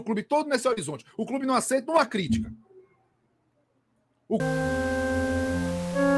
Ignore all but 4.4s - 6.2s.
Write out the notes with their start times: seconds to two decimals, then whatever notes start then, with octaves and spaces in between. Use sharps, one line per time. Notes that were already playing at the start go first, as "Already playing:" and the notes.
Already playing: D#3 C4 C5
4.57 E2
5.03 F2
5.48 F3
5.94 C#4 C#5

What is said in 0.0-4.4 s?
o clube todo nesse horizonte, o clube não aceita uma crítica. O,